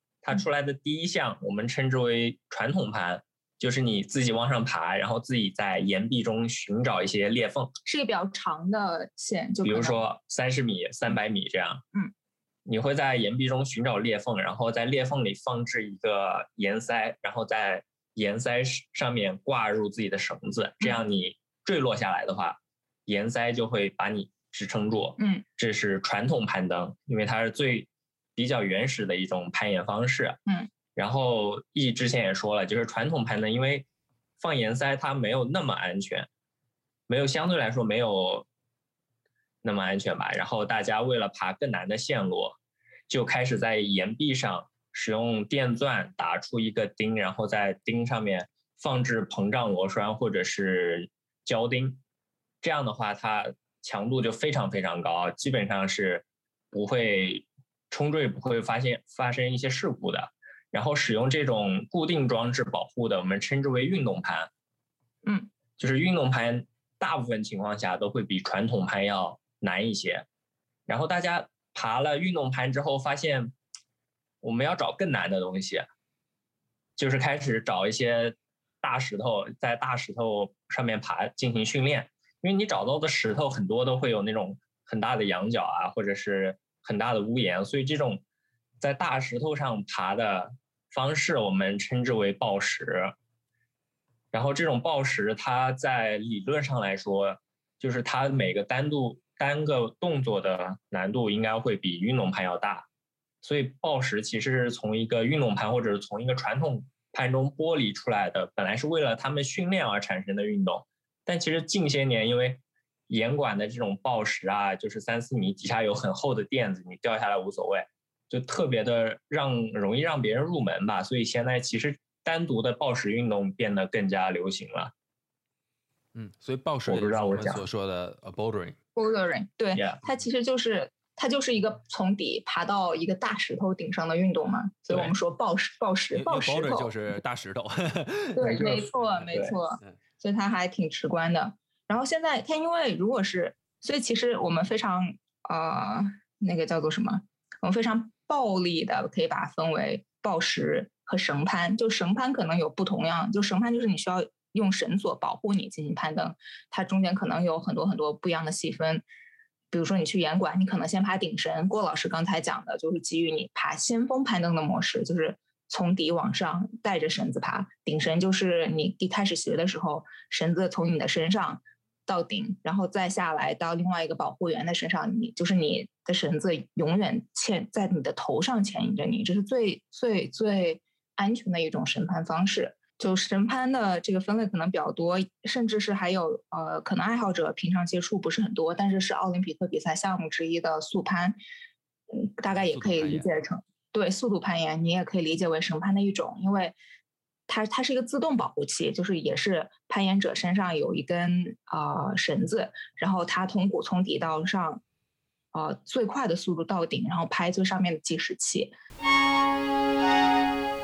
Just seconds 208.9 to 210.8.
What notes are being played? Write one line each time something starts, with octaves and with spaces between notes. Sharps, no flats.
C#4 G#4 A#5 C#6
F#5 A#5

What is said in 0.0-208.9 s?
它出来的第一项，我们称之为传统盘，就是你自己往上爬，然后自己在岩壁中寻找一些裂缝，是一个比较长的线，就比如说三十米、三百米这样。嗯，你会在岩壁中寻找裂缝，然后在裂缝里放置一个岩塞，然后在岩塞上面挂入自己的绳子，这样你坠落下来的话，岩塞就会把你支撑住。嗯，这是传统攀登，因为它是最。比较原始的一种攀岩方式，嗯，然后易之前也说了，就是传统攀登，因为放岩塞它没有那么安全，没有相对来说没有那么安全吧。然后大家为了爬更难的线路，就开始在岩壁上使用电钻打出一个钉，然后在钉上面放置膨胀螺栓或者是胶钉，这样的话它强度就非常非常高，基本上是不会。冲坠不会发现发生一些事故的，然后使用这种固定装置保护的，我们称之为运动盘。嗯，就是运动盘，大部分情况下都会比传统盘要难一些。然后大家爬了运动盘之后，发现我们要找更难的东西，就是开始找一些大石头，在大石头上面爬进行训练。因为你找到的石头很多都会有那种很大的羊角啊，或者是很大的屋檐，所以这种在大石头上爬的方式，我们称之为抱石。然后这种抱石，它在理论上来说，就是它每个单度单个动作的难度应该会比运动攀要大，所以抱石其实是从一个运动攀或者是从一个传统攀中剥离出来的，本来是为了他们训练而产生的运动。但其实近些年，因为严管的这种抱石啊，就是三四米底下有很厚的垫子，你掉下来无所谓，就特别的让容易让别人入门吧。所以现在其实单独的抱石运动变得更加流行了。嗯，所以抱石我不知道我们所说的 bouldering，bouldering，对，它其实就是它就是一个从底爬到一个大石头顶上的运动嘛。所以我们说抱石，抱石，抱石头就是大石头。对，没错，没错。所以它还挺直观的。然后现在它因为如果是，所以其实我们非常呃那个叫做什么？我们非常暴力的可以把它分为抱石和绳攀。就绳攀可能有不同样，就绳攀就是你需要用绳索保护你进行攀登，它中间可能有很多很多不一样的细分。比如说你去岩馆，你可能先爬顶绳。郭老师刚才讲的就是基于你爬先锋攀登的模式，就是。从底往上带着绳子爬，顶绳就是你一开始学的时候，绳子从你的身上到顶，然后再下来到另外一个保护员的身上，你就是你的绳子永远牵在你的头上牵引着你，这是最最最安全的一种审判方式。就绳攀的这个分类可能比较多，甚至是还有呃，可能爱好者平常接触不是很多，但是是奥林匹克比赛项目之一的速攀，嗯，大概也可以理解成。对速度攀岩，你也可以理解为绳攀的一种，因为它它是一个自动保护器，就是也是攀岩者身上有一根啊绳子，然后它通过从底到上，呃最快的速度到顶，然后拍最上面的计时器。